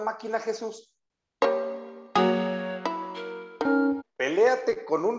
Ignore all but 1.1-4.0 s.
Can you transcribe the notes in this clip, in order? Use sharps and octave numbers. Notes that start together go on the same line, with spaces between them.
G3 A#3 C#5
F#3 A#3 F#4 G#4 C#5
E4
A#4
D#3 C#4 A#4 F6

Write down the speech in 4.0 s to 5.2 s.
Peleate con un